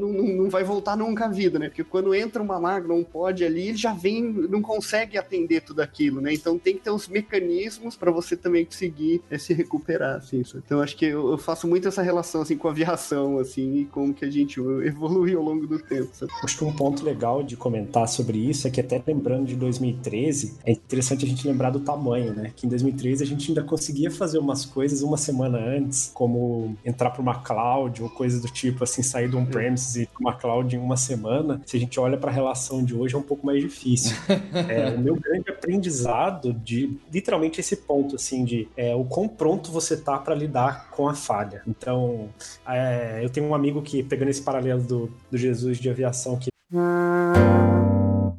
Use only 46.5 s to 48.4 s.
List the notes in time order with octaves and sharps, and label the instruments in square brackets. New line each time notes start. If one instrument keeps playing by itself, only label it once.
[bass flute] F3
[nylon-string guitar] G2 A#3 C4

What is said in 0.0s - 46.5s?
não, não, não, vai voltar nunca à vida, né? Porque quando entra uma máquina, um pod ali, ele já vem, não consegue atender tudo aquilo, né? Então tem que ter uns mecanismos para você também conseguir é, se recuperar, assim. Sabe? Então acho que eu, eu, faço muito essa relação, assim, com a aviação, assim, e como que a gente evolui ao longo do tempo, sabe? Acho que um ponto legal de comentar sobre isso é que até lembrando de 2013, é interessante a gente lembrar do tamanho, né? Que em 2013 a gente ainda conseguia fazer umas coisas uma semana antes, como entrar para uma cloud ou coisa do tipo, assim, sair de um premises e ir para uma cloud em uma semana. Se a gente olha para a relação de hoje, é um pouco mais difícil. é, o meu grande aprendizado de literalmente esse ponto, assim, de é, o quão pronto você tá para lidar com a falha. Então, é, eu tenho um amigo que, pegando esse paralelo do, do Jesus de aviação, que